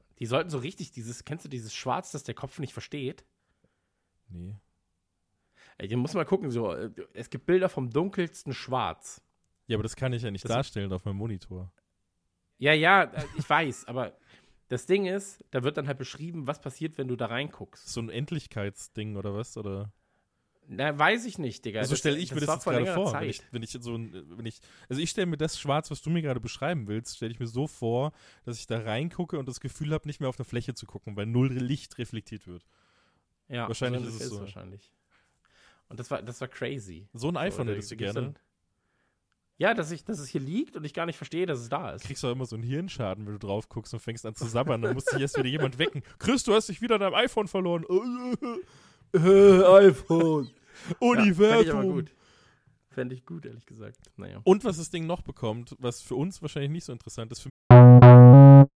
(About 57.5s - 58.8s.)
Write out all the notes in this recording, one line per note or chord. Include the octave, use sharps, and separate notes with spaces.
B2
B2
C#3